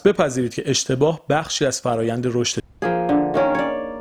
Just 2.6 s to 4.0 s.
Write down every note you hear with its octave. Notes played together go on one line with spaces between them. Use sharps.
F3 A#3 G#4
D3
D#3 A#3 C#4 A#4
C#5 D5